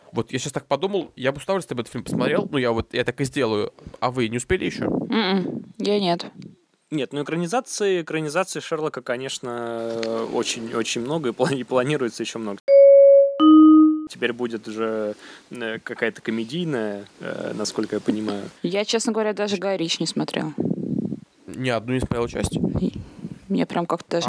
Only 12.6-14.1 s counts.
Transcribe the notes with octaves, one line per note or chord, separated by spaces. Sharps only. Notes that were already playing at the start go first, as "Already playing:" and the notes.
C#5
D#4